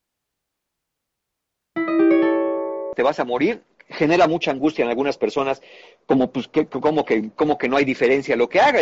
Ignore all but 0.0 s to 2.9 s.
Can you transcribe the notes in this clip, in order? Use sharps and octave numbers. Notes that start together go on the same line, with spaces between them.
E4
D#5
G4
C#5
A4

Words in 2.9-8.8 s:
te vas a morir, genera mucha angustia en algunas personas, como, pues, que, como, que, como que no hay diferencia lo que haga.